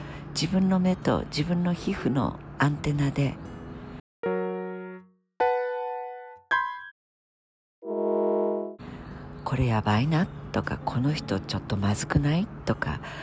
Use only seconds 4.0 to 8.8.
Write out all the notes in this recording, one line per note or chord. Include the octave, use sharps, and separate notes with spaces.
F#3 A#4
B4 F#5 A5
B5 C6 G6 G#6
G#3 E4 F#4 A#4